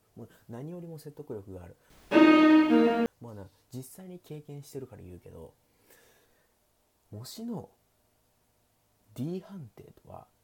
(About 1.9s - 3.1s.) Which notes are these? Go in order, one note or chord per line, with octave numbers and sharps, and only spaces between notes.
D#4
A#3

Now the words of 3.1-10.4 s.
もうな実際に経験してるから言うけど模試の D 判定とは